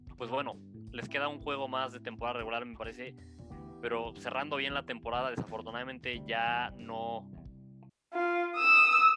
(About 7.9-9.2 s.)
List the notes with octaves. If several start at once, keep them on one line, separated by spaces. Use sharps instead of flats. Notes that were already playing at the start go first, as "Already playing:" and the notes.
F4
D#6 E6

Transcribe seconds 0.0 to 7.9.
pues bueno, les queda un juego más de temporada regular, me parece, pero cerrando bien la temporada, desafortunadamente ya no,